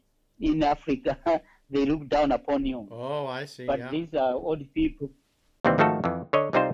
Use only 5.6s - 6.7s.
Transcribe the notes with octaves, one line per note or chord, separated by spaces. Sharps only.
D#2 C3 E3 G3 C4
G#1 D#3 F3 A3 F#4 A4
F2 E3
D3 C#5 D#5
C2 G3 C4 D#4 F4 C5